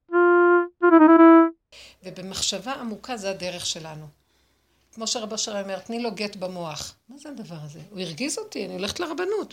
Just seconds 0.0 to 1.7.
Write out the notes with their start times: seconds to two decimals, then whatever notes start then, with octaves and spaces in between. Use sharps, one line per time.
0.11 F4
0.83 F4
0.91 E4
0.99 D#4
1.08 E4
1.18 E4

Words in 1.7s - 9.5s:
ובמחשבה עמוקה זה הדרך שלנו. כמו שרבו אשר אומר, תני לו גט במוח. מה זה הדבר הזה? הוא הרגיז אותי, אני הולכת לרבנות.